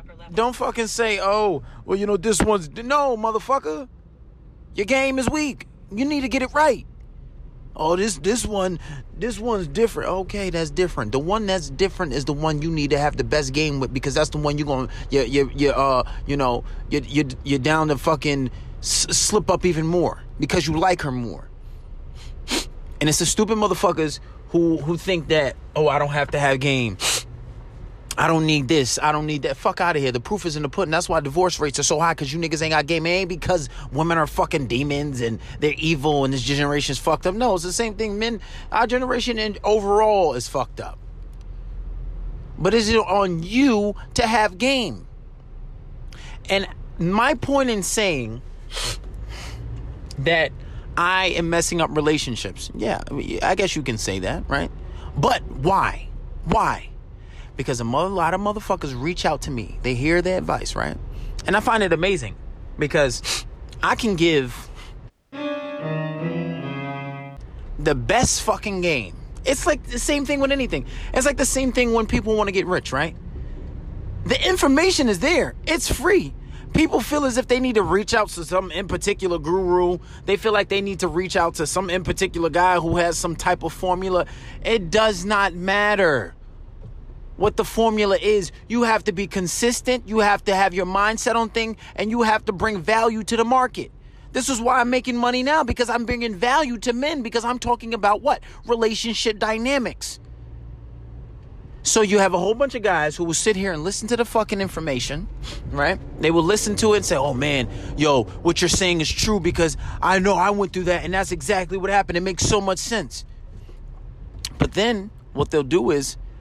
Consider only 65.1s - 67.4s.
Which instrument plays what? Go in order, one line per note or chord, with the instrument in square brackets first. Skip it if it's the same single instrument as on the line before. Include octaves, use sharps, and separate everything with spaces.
[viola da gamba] C#4 D4
D#3
F2 E3
C#3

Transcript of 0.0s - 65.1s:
don't fucking say, oh, well, you know this one's no, motherfucker. Your game is weak. You need to get it right. Oh, this this one, this one's different. Okay, that's different. The one that's different is the one you need to have the best game with because that's the one you're going. You you you uh you know you you you're down to fucking s- slip up even more because you like her more. And it's the stupid motherfuckers who who think that oh I don't have to have game. I don't need this. I don't need that. Fuck out of here. The proof is in the pudding. That's why divorce rates are so high because you niggas ain't got game. Ain't because women are fucking demons and they're evil and this generation's fucked up. No, it's the same thing. Men, our generation and overall is fucked up. But is it on you to have game? And my point in saying that I am messing up relationships, yeah, I guess you can say that, right? But why? Why? Because a lot of motherfuckers reach out to me. They hear the advice, right? And I find it amazing because I can give